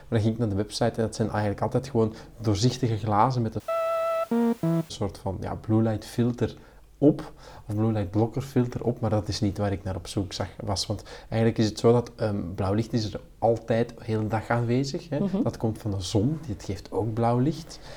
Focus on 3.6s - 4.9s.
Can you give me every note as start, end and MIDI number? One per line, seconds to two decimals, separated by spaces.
3.68 4.23 76
4.31 4.52 58
4.63 4.81 52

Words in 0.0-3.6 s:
dan ging ik naar de website en dat zijn eigenlijk altijd gewoon doorzichtige glazen met een